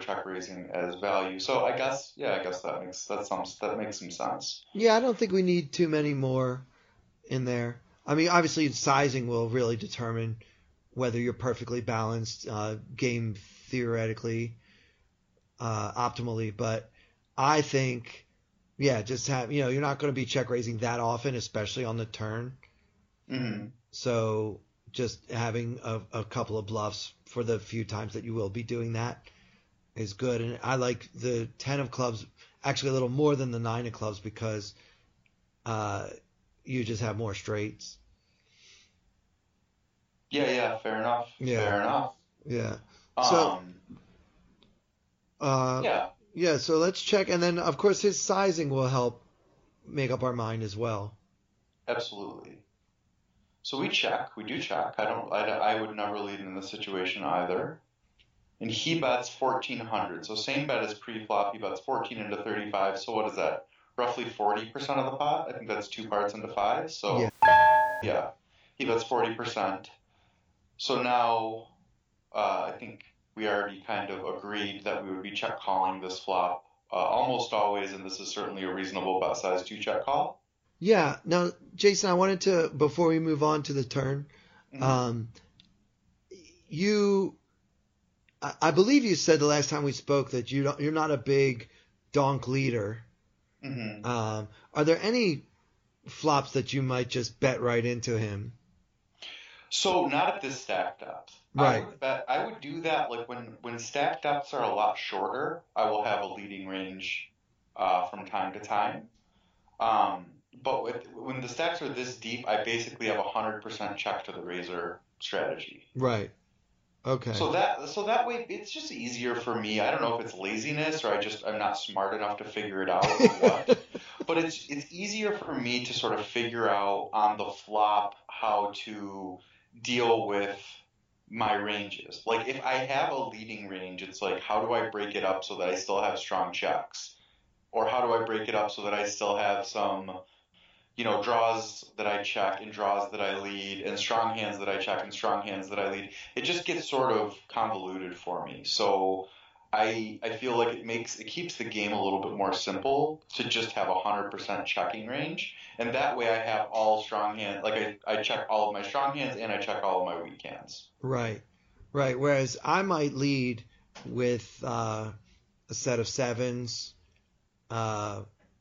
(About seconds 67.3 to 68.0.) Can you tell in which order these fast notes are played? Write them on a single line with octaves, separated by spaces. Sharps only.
A5 G#6 D#5